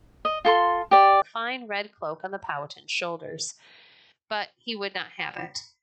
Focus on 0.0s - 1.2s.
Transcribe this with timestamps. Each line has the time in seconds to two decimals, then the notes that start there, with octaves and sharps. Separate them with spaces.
0.25 D#5
0.45 F4 A4 C6
0.91 G4 D5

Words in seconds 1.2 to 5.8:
fine red cloak on the Powhatan's shoulders, but he would not have it.